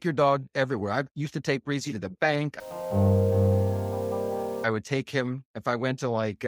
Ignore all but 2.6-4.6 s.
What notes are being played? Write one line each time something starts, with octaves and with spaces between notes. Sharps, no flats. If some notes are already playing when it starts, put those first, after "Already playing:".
Already playing: C4 D#4
F3
G2 D#3
A#3
G2 C3
C3
A#3
G3
G3
C3